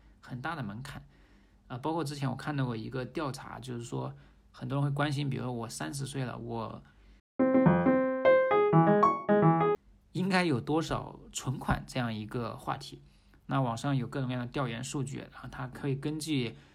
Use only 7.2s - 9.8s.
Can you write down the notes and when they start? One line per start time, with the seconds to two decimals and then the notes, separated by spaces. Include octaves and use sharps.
7.39 C4
7.54 C4
7.66 F2
7.86 C4
8.25 C5
8.51 G#4
8.73 E3
8.87 G#3
9.03 C#6
9.29 G#3
9.42 E3
9.60 G#4